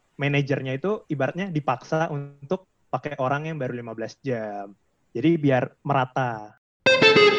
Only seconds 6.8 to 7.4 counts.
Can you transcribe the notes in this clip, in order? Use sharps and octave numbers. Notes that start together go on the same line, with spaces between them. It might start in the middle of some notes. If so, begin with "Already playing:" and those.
C5
A4
G#4